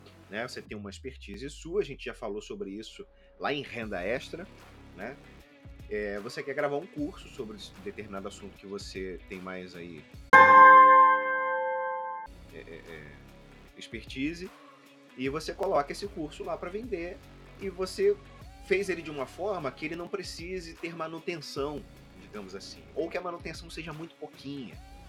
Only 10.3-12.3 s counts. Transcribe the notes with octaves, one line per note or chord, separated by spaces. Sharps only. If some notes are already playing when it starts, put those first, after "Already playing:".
C5 A5